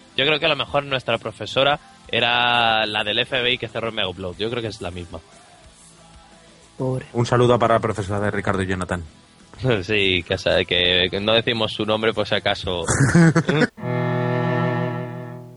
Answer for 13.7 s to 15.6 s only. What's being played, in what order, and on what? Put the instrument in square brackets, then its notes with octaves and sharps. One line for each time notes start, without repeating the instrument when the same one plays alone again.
[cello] B2 E3